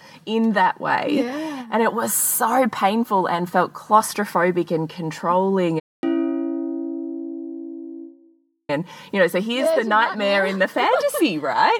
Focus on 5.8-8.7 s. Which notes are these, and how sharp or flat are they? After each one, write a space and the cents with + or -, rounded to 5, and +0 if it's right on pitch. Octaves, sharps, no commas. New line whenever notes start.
C#4 -20 E4 +10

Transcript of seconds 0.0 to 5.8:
in that way. Yeah. And it was so painful and felt claustrophobic and controlling.